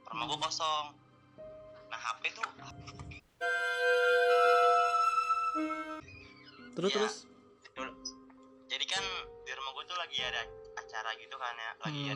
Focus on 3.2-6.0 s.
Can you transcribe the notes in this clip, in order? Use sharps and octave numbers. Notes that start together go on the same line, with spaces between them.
B4 F5 G6
E6
D#4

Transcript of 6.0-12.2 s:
terus Iya. terus? Jadi kan di rumah gua tuh lagi ada acara gitu kan ya lagi Hmm.